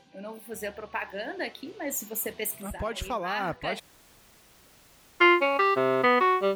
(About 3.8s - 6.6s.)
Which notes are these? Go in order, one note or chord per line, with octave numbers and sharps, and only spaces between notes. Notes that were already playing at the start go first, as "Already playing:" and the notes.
F4
C#4
G4
C3
B3
F#4
G3